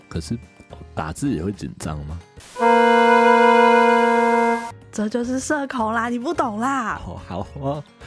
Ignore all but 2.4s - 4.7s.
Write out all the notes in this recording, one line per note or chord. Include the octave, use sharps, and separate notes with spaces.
A#3 B4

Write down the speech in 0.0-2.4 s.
可是打字也会紧张吗？